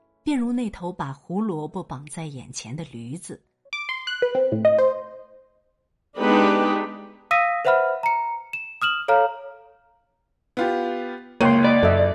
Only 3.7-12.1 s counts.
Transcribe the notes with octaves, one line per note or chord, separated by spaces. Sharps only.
D6
C6
F#6
B4
C4
A2
D#5
C5
G#3 B3 D4 D#4 G4 B4
F5 D#6 E6 A#6 B6 D#7
B4 C5 E5 F#5 B5 F6
A#5 C#7
E7
D#6 F6 E7 F#7
A4 C#5 F5 A#5 F6
B3 F4 G4
F#1 C#2 A#3 C#5 G5 C6 D#7
D5 D#5 B5
F#2 A4 D#5 E5